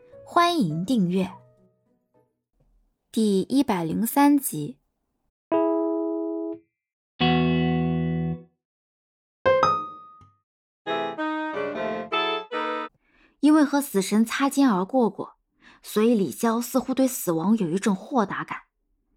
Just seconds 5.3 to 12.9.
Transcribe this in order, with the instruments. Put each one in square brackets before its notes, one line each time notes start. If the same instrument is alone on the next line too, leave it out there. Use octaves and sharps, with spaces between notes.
[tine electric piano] E4 G#4
[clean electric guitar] E2 B3 F#4
[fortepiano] C5
D#6
[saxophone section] C3 E3 A3 G4 G#4
D#4
G2 C#3 G#3 D4
D#2 C3 F3 A3
F#3 E4 G#4 A4
A#3 D#4 A4 B4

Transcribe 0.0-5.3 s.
欢迎订阅第一百零三集。